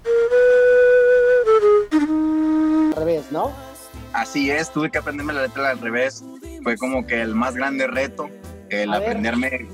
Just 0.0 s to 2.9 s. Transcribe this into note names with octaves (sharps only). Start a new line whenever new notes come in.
A#4
B4
A4
G#4
D#4
D4
D#4